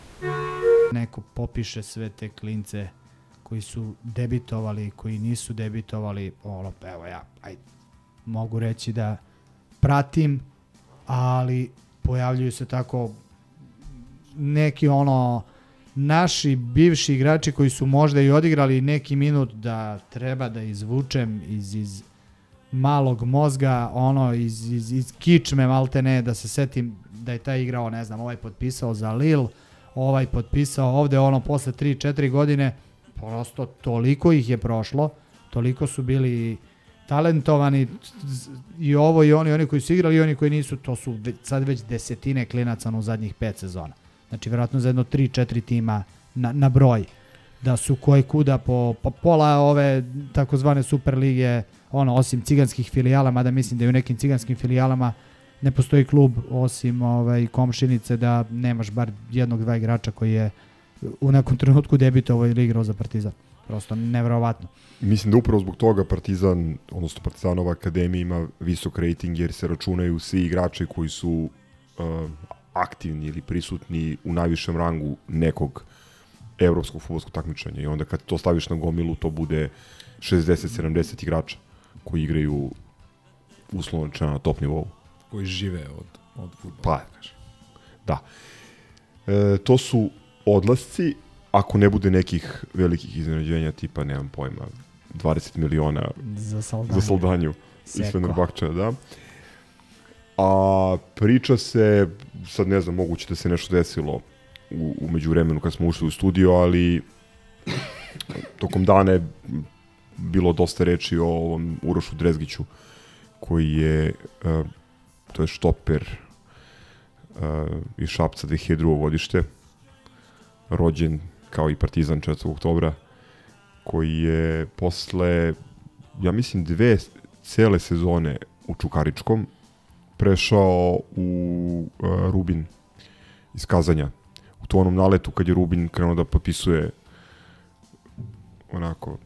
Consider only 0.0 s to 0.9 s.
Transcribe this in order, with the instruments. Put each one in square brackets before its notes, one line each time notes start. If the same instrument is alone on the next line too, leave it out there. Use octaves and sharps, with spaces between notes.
[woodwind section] D3 F#4
[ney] A#4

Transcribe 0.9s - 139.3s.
neko popiše sve te klince koji su debitovali, koji nisu debitovali, ono, evo ja, aj, mogu reći da pratim, ali pojavljuju se tako neki ono naši bivši igrači koji su možda i odigrali neki minut da treba da izvučem iz, iz malog mozga, ono iz, iz, iz kičme malte ne, da se setim da je taj igrao, ne znam, ovaj potpisao za Lille, ovaj potpisao ovde, ono posle 3-4 godine, prosto toliko ih je prošlo, toliko su bili talentovani i ovo i oni, oni koji su igrali i oni koji nisu, to su ve- sad već desetine klinaca u zadnjih pet sezona. Znači, verovatno za jedno 3-4 tima na, na broj. Da su koje kuda po, po pola ove takozvane super lige, ono, osim ciganskih filijala, mada mislim da i u nekim ciganskim filijalama ne postoji klub osim ovaj, komšinice da nemaš bar jednog, dva igrača koji je u nekom trenutku debitovao ili igrao za Partizan. Prosto nevjerovatno. Mislim da upravo zbog toga Partizan, odnosno Partizanova akademija ima visok rating jer se računaju svi igrači koji su uh, aktivni ili prisutni u najvišem rangu nekog evropskog futbolskog takmičenja i onda kad to staviš na gomilu to bude 60-70 igrača koji igraju uslovno rečeno na top nivou. Koji žive od, od futbola. Pa, kažem. Da. E, to su odlasci, ako ne bude nekih velikih iznenađenja, tipa, nemam pojma, 20 miliona Za Saldanju. za Saldanju i Seko. Fenerbahča, da. A priča se, sad ne znam, moguće da se nešto desilo u, u međuvremenu kad smo ušli u studio, ali tokom dana je bilo dosta reči o ovom Urošu Drezgiću, koji je, uh, to je štoper uh, iz Šapca 2002. godište, rođen kao i Partizan 4. oktobra, koji je posle, ja mislim, dve cele sezone u Čukaričkom prešao u uh, Rubin iz Kazanja. U to onom naletu kad je Rubin krenuo da potpisuje onako